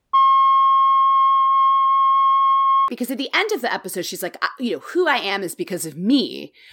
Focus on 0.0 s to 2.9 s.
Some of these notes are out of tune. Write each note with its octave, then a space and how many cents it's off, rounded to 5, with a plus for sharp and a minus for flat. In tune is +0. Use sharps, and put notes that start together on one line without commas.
C#6 -45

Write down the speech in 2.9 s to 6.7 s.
Because at the end of the episode, she's like, I- you know, who I am is because of me.